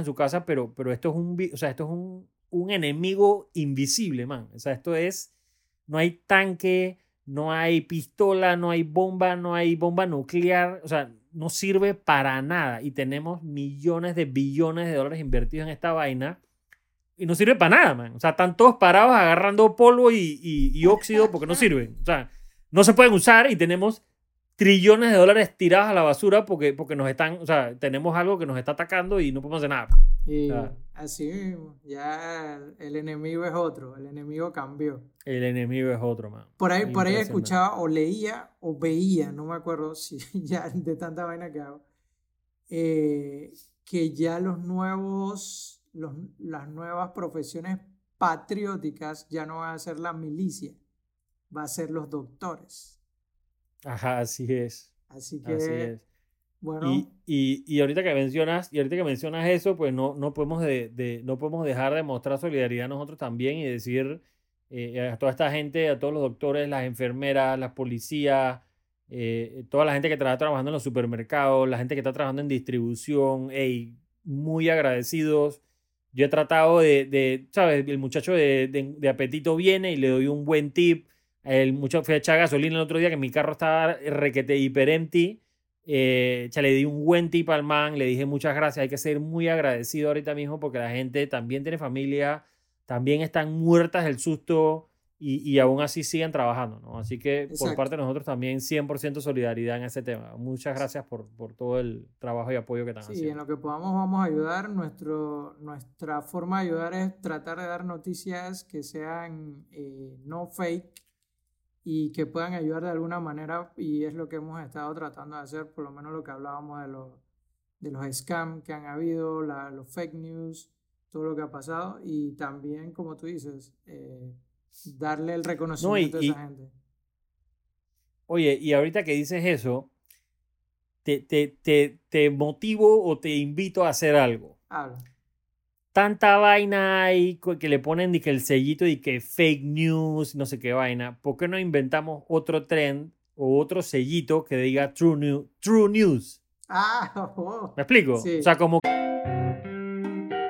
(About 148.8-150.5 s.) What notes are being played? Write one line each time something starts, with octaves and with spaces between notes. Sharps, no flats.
C4 E4 C5 F5 F#5
G2 C3 F#4
G3
D#4
G4 A#4 F#5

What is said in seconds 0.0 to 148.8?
en su casa, pero, pero esto es un, o sea, esto es un, un enemigo invisible, man. O sea, esto es, no hay tanque, no hay pistola, no hay bomba, no hay bomba nuclear, o sea, no sirve para nada. Y tenemos millones de billones de dólares invertidos en esta vaina y no sirve para nada, man. O sea, están todos parados agarrando polvo y, y- y óxido porque no sirven. O sea, no se pueden usar y tenemos trillones de dólares tirados a la basura porque, porque nos están, o sea, tenemos algo que nos está atacando y no podemos hacer nada. Y Claro. así mismo, ya el, enemigo es otro, el enemigo cambió. El enemigo es otro, man. Por ahí, por ahí escuchaba o leía o veía, no me acuerdo si ya de tanta vaina que hago, eh, que ya los nuevos, los, las nuevas profesiones patrióticas ya no van a ser la milicia, va a ser los doctores. Ajá, así es. Así que, Así es. bueno, Y, y, y ahorita que mencionas, y ahorita que mencionas eso, pues no, no, podemos de, de- no podemos dejar de mostrar solidaridad nosotros también y decir eh, a toda esta gente, a todos los doctores, las enfermeras, las policías, eh, toda la gente que está trabajando en los supermercados, la gente que está trabajando en distribución, ey, muy agradecidos. Yo he tratado de, de ¿sabes? El muchacho de, de- de apetito viene y le doy un buen tip. El muchacho fue a echar gasolina el otro día que mi carro estaba requete hiper empty. Eh, cha, le di un buen tip al man, le dije muchas gracias. Hay que ser muy agradecido ahorita mismo porque la gente también tiene familia, también están muertas del susto y, y aún así siguen trabajando, ¿no? Así que por Exacto. parte de nosotros también 100% solidaridad en ese tema. Muchas gracias por, por todo el trabajo y apoyo que están sí, en haciendo. lo que podamos vamos a ayudar. Nuestro, nuestra forma de ayudar es tratar de dar noticias que sean eh, no fake y que puedan ayudar de alguna manera y es lo que hemos estado tratando de hacer, por lo menos lo que hablábamos de los, de los scams que han habido, la- los fake news, todo lo que ha pasado y también, como tú dices, eh, darle el reconocimiento y- a esa gente. Oye, y ahorita que dices eso, te, te, te, te motivo o te invito a hacer algo. Habla. Tanta vaina hay co- que le ponen que el sellito y que fake news, no sé qué vaina. ¿Por qué no inventamos otro trend o otro sellito que diga true, new- true news? Ah, oh, ¿Me explico? Sí. O sea, como